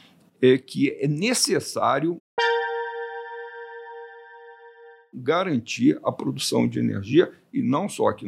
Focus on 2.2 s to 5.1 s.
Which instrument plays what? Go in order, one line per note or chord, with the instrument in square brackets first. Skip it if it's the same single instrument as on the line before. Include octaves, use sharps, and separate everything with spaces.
[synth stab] A#4 G5 A#5 G6 A6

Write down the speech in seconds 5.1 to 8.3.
garantir a produção de energia, e não só aqui